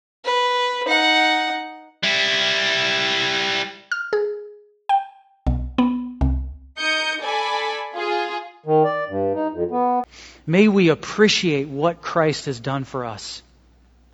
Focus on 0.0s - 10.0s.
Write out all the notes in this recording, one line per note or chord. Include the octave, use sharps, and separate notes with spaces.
B4
D#4 F#5
G3 E4
F6
G#4
G5
B1
B3
C2
D#4 D#6 G6 C#7
A4 D5 G#5 B5
F4 G#4
D#3
D5
G2
D#4
F2
B3